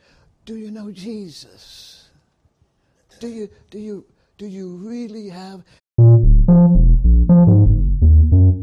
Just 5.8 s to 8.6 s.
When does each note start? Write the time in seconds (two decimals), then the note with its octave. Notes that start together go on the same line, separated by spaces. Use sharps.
5.98 A#2
6.23 D1
6.48 F3
6.75 E1
7.04 A#1
7.29 F3
7.47 G#2
7.66 F#1
8.02 D#2
8.32 F#2